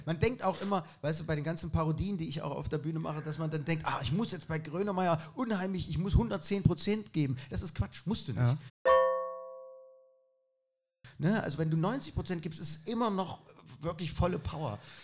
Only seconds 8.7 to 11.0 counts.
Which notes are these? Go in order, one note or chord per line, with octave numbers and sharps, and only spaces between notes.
C5 E5 B5 C#6